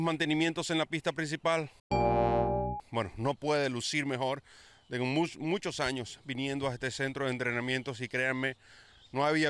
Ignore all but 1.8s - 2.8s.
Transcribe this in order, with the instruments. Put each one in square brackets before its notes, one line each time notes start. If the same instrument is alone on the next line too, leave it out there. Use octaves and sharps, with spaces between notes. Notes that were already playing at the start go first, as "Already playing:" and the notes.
[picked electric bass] B1 [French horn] A#2 [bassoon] G3 [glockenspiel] G#5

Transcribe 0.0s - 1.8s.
mantenimientos en la pista principal.